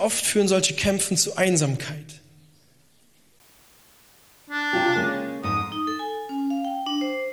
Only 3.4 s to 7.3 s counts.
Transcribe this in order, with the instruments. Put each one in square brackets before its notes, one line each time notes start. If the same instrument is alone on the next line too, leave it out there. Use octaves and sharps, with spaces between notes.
[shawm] D4
[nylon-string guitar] C3 F4 G4
C#3 G#3 A#3
[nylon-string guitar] F2 G#2 [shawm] D#6
[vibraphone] D#4
A4
G#5
C#4
F5
G5
D4
C5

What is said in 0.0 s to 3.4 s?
oft führen solche Kämpfe zu Einsamkeit.